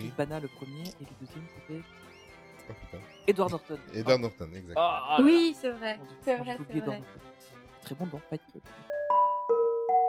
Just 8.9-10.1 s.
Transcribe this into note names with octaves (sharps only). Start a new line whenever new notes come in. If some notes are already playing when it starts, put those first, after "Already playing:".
Already playing: D5
B5
A#4
F#5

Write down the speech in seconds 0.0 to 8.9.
Eric Bana le premier, et le deuxième, c'était Oh, putain. Edward Norton. Edward Norton, exact. Ah, Oui, c'est vrai. C'est vrai, c'est Edward vrai. Norton. Très bon dans Fight Club.